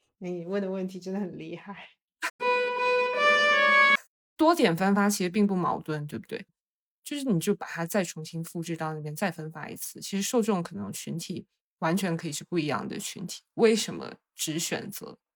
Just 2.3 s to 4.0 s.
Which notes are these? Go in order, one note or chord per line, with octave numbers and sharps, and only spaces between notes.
B4
B4
D5
C#5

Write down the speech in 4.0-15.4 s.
多点分发其实并不矛盾，对不对？就是你就把它再重新复制到那边，再分发一次，其实受众可能群体完全可以是不一样的群体。为什么只选择